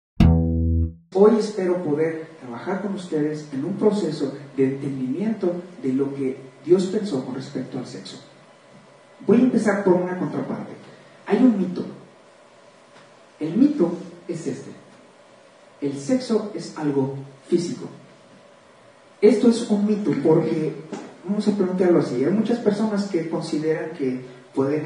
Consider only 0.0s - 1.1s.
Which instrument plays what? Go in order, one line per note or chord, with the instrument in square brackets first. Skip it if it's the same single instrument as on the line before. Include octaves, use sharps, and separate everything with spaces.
[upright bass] E2 E4